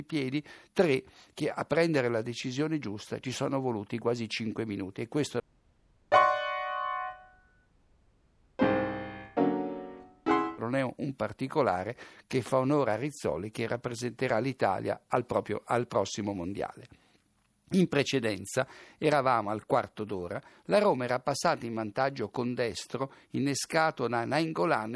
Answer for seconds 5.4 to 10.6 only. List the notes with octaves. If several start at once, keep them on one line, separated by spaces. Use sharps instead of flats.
D5 D#5 F#5 C6 C#6
C2 G#2 G#3 C5
D3 F#3 A#3 C#4
E4 G#4 F#5 C6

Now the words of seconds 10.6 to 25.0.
non è un particolare che fa onore a Rizzoli che rappresenterà l'Italia al, proprio, al prossimo mondiale. In precedenza eravamo al quarto d'ora, la Roma era passata in vantaggio con destro, innescato da Nainggolan